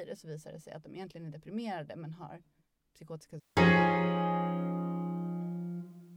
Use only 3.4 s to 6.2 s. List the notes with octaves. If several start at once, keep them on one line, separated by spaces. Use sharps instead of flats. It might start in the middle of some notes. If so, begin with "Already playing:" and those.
F3 C#4 D#4 G4 G#4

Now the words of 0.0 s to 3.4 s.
det så visar det sig att de egentligen är deprimerade men har psykotiska